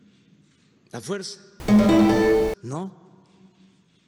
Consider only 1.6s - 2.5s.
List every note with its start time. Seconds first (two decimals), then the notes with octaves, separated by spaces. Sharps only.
1.68 G#3
1.78 G3
1.89 E4
1.99 G4
2.09 A4